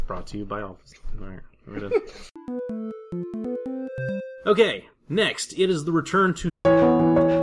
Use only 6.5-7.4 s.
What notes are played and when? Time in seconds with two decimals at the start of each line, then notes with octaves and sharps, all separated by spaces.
6.65 E3 C#5
6.82 B3
7.00 E3
7.16 C#5